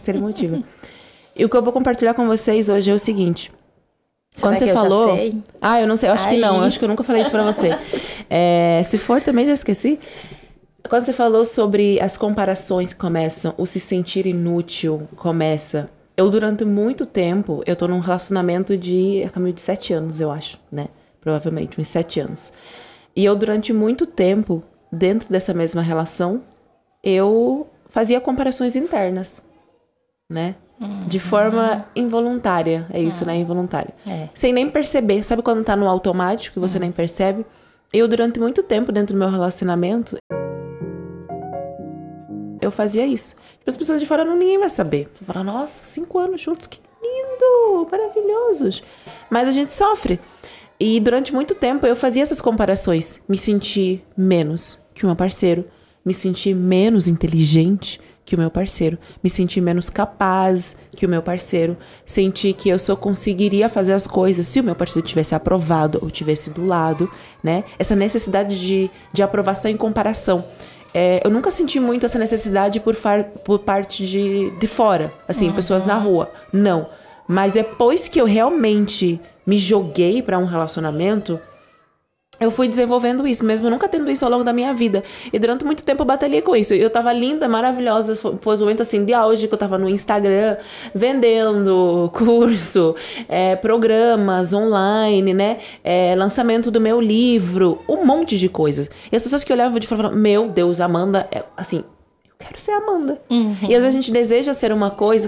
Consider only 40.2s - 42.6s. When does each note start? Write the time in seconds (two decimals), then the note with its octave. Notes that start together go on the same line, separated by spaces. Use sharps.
40.30 F2 C#3 A#4 C#5
40.81 F2 C3 D#3
41.29 F2 C3 D#3 F5
41.42 F#5
41.53 C#5 F5
41.79 F#2 D#3
42.28 G#2 D#3